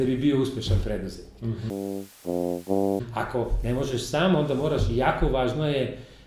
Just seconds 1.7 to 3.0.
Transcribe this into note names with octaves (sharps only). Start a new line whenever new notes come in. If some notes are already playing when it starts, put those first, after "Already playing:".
Already playing: G2
F2
G2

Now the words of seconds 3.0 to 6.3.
Ako ne možeš sam, onda moraš, jako važno je,